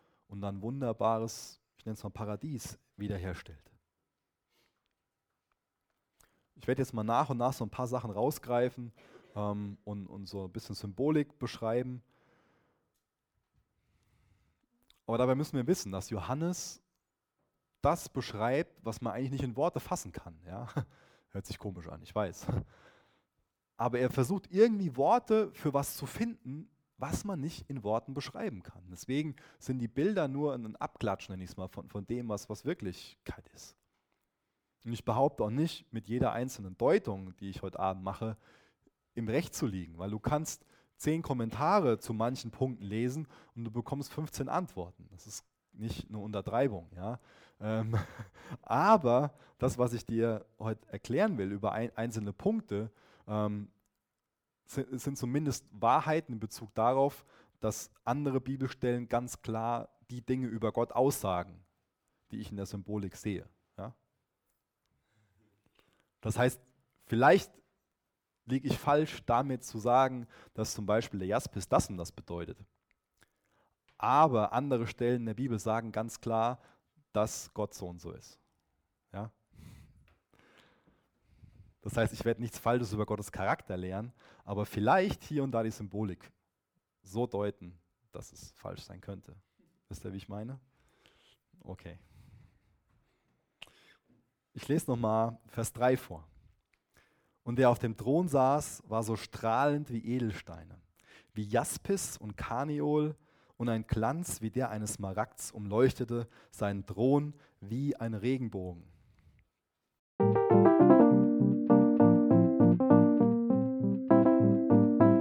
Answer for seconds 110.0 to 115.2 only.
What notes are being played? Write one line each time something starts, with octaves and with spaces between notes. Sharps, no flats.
A2 G3 G4 A#4
G4 A#4
A2 G3 F4 A4
E4 G4
C3 G3 D4 F4
C4 E4
A#3 D4
C3 G3
C3 G3
C3 G3 A#3 D4
A2 F3 A#3 D4
A2 F3 C4 E4
A2 F3 A#3 D4
C4
A2 F3 A#3 D4
A#2 G3 A#3
A#2 G3 C4
A#2 G3
A#2 G3 C4 E4
C4 E4
A2 G3
A2 G3 A#3 D4
A2 G3 C4 E4